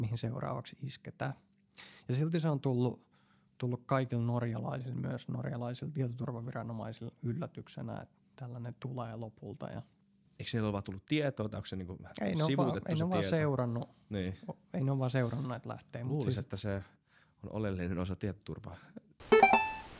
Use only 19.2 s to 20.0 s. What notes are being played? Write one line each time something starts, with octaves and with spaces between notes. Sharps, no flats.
A4
G5
A5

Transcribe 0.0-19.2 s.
mihin seuraavaksi isketään. Ja silti se on tullut, tullut kaikille norjalaisille, myös norjalaisille tietoturvaviranomaisille yllätyksenä, että tällainen tulee lopulta. Ja Eikö niillä ole vaan tullut tietoa, tai onko se niinku ei ne ole vaan, sivuutettu ei ne se vaan seurannut, Niin. ei ne ole vaan seurannut näitä lähteitä. mutta Luulisin, siis- että se on oleellinen osa tietoturvaa.